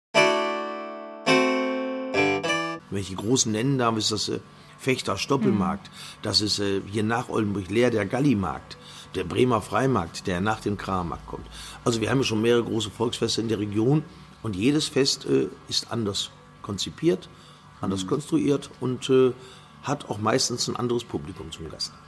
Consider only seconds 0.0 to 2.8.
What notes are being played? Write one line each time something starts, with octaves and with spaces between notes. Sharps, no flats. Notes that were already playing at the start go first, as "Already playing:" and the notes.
A3 D4 E4 F#4 D5
A3 C4 F#4 C5 F#5
G2 D3
E3 D5